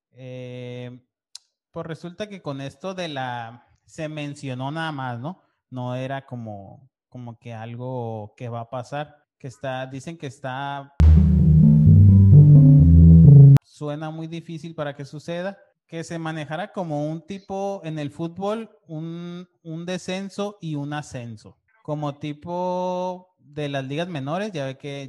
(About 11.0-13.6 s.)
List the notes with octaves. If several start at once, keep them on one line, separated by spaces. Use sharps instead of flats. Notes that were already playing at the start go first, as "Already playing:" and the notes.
Already playing: D#2
F#3
D#3
A3
G2
G3
D3
C4
E2
E3
C#3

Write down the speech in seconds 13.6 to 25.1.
suena muy difícil para que suceda, que se manejara como un tipo en el fútbol, un, un descenso y un ascenso, como tipo de las ligas menores, ya, ve que,